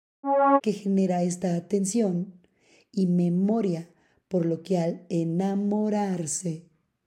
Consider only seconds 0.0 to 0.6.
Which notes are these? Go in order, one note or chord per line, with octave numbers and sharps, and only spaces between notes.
C#4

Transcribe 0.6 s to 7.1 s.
que genera esta atención y memoria, por lo que al enamorarse